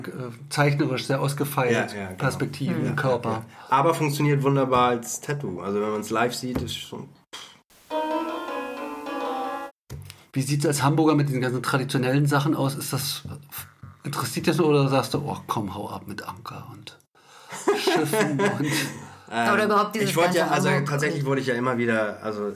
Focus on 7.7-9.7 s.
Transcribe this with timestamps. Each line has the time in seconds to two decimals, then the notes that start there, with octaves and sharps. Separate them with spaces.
7.90 B3 D#4
8.11 E4
8.20 D3
8.29 F4
8.48 B3 C#4
8.77 D3
9.06 E3 C#4
9.20 B3
9.25 C4
9.36 E3
9.44 C#4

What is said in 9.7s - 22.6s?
Wie sieht es als Hamburger mit diesen ganzen traditionellen Sachen aus? Ist das interessiert das oder sagst du, oh komm, hau ab mit Anker und Schiffen und Oder überhaupt dieses Ich wollte ja, also Hamburg- tatsächlich wurde ich ja immer wieder, also